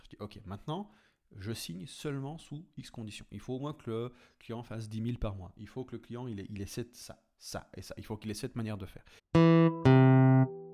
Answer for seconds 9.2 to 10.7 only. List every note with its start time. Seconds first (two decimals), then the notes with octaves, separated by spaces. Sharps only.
9.35 E3
9.85 C3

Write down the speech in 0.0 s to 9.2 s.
Je dis, ok, maintenant, je signe seulement sous X conditions. Il faut au moins que le client fasse 10 000 par mois. Il faut que le client il ait, ça, ça et ça. Il faut qu'il ait cette manière de faire.